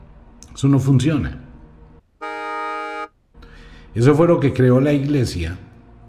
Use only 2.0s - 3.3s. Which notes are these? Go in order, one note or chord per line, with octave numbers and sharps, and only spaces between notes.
D#4 G#4 A#4